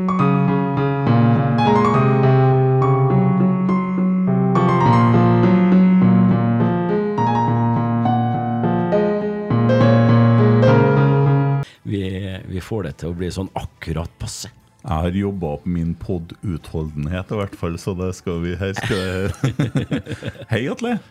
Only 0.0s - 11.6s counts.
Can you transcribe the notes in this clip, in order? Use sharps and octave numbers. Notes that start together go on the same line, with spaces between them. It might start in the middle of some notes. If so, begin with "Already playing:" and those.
Already playing: F#3
C#6
C#3 D#6
C#3
C#3
A#2
A#2
G#5
G#3 A#5
C6
C#6
C3 D#6
C3
C3
C#3 C#6
F#3
F#3
F#3 C6
F#3
C3
F3 C#6
C6
A#5
A#2
C6
F3
F#3
F#3
A#2
A#2
F3
G#3
A#2 A#5
G#5
A#5
A#2
A#2
A#2 F#5
A#2
F3
G#3 D#5
G#3
A#2
C5
A#2 C#5
A#2
G#3
C5
C#3 A#4
C#3
C#3